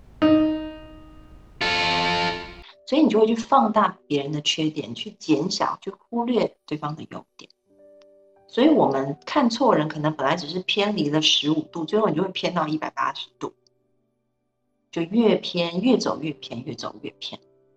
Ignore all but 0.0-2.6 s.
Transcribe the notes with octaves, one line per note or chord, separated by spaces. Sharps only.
D#4
F4 A4